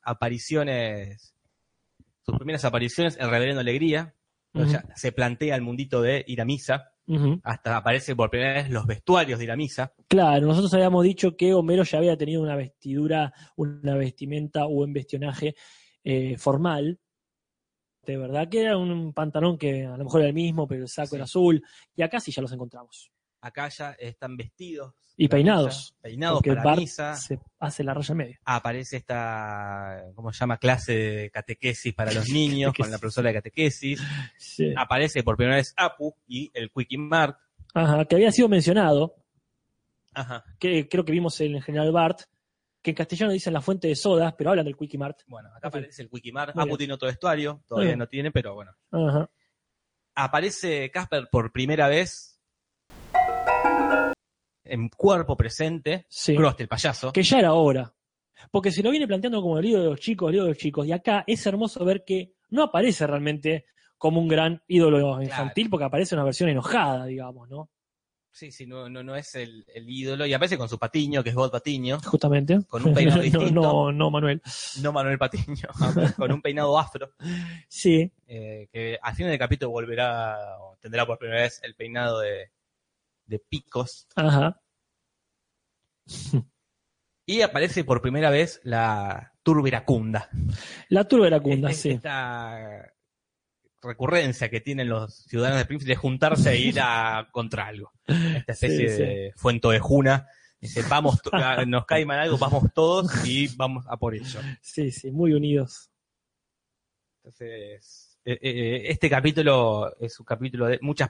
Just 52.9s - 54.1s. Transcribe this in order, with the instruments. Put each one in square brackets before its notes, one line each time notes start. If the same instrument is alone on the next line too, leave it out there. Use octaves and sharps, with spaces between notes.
[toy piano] F5 F#5 C6
A#4
B4 D#5 F5 G5 A#5 B5
D4 E4 B4 G#5
C#4 D4 A#4
B4 C5 D#5 A#5